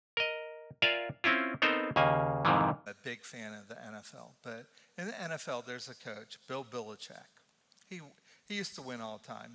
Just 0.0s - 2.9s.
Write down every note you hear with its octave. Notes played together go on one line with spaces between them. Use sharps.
A#4 D#5
F4 A#4 D5 E5 F5 G#5
C4 C#4 E4 F4
B3 C4 D#4 A4 A#4 C5
D#2 C#3 A#3 G#5
F2 G#2 C3 D#3 E3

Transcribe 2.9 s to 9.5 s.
a big fan of the NFL, but in the NFL, there's a coach, Bill Belichick. He, he used to win all the time.